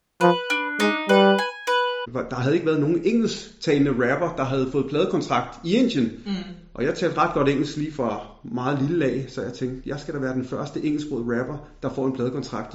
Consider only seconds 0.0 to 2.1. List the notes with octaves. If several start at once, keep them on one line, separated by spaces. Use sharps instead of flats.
F3 B4
D4
G#3 D#4
G3 B4
G#5
B4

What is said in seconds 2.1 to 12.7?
der havde ikke været nogen engelsktalende rapper, der havde fået pladekontrakt i Indien. Mm. Og jeg talte ret godt engelsk lige fra meget lille lag, så jeg tænkte, jeg skal da være den første engelsksprogede rapper, der får en pladekontrakt